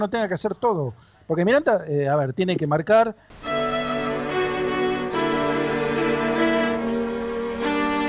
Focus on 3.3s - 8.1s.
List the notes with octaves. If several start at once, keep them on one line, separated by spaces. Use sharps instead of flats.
D3 F#3 B3 D4 E5
F#4
F#4
D3 G3 A#3 D4 E4
E4
E4
G3 A#3 C#4
D4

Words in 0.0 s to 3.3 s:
no tenga que hacer todo. Porque Miranda, eh, a ver, tiene que marcar,